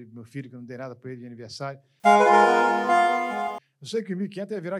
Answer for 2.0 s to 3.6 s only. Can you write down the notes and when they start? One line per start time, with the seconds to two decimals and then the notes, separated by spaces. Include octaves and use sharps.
2.05 G#3 F5
2.20 B4
2.26 F4
2.32 A#4
2.47 B3
2.67 F4
2.88 F4 F5
3.09 B3
3.30 G#3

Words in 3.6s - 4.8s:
Eu sei que 1.500 ia virar